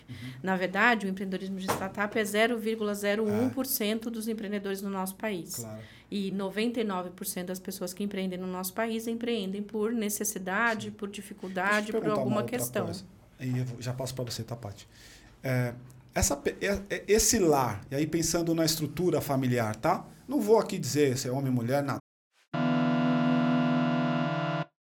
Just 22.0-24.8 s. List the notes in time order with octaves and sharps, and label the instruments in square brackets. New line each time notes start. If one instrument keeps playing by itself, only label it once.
[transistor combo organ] D3 E3 F5 [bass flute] B3